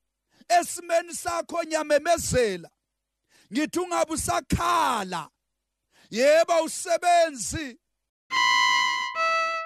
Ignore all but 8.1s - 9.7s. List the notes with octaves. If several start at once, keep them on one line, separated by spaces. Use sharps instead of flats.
B5 C6
E5